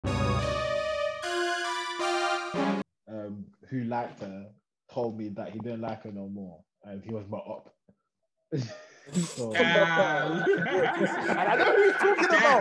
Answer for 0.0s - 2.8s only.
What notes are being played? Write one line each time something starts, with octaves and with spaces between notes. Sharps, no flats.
C#2 G2 B2 C#5 D#6
D5 D#5
F4 F#6 G#6
B5 D6 A6
F4 D#5 G5 D6 F6
F3 G3 G#3 C#4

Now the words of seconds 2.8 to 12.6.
um, who liked her told me that he didn't like her no more, and he was my up. so, Ah. And I know who he's talking about.